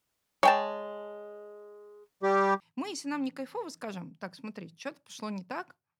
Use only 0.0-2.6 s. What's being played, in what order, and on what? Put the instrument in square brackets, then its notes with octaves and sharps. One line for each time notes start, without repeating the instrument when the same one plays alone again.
[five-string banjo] G#3 [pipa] C#5 G5 A5
[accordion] G3 G4